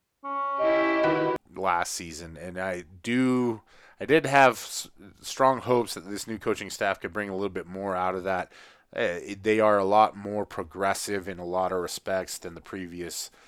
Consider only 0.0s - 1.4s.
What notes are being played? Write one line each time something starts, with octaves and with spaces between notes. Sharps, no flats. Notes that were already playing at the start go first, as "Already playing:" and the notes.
C#4
E4 G4 D#5
D#3 F#4 B4 B5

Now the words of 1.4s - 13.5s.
last season. And I do, I did have s- strong hopes that this new coaching staff could bring a little bit more out of that. Uh, they are a lot more progressive in a lot of respects than the previous